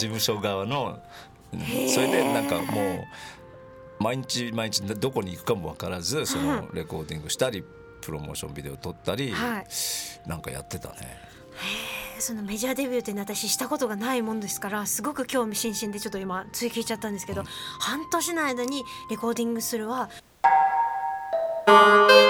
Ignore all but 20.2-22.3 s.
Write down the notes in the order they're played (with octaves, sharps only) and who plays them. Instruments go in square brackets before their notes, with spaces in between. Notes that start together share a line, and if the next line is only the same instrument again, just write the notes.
[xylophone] G5 A#5 G#6
E5
[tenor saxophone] G#3 [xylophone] A5 C6 D6
[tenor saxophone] C5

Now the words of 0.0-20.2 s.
事務所側の、それでなんかもう毎日毎日どこに行くかも分からずその。レコーディングしたりプロモーションビデオ撮ったり、はい。なんかやってたねそのメジャーデビューって私したことがないもんですからすごく興味津々でちょっと今追記しちゃったんですけど、半年の間にレコーディングするわ。